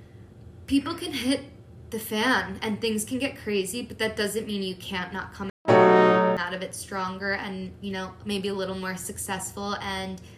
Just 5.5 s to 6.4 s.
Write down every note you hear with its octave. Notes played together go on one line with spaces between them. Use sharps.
B2 F#3 A3 D#4 F#4 G4 C#5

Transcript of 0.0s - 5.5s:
people can hit the fan and things can get crazy, but that doesn't mean you can't not come